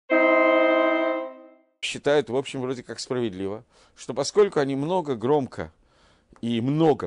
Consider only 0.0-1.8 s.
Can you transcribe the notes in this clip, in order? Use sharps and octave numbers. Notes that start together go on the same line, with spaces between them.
C4 D#4 E4 C5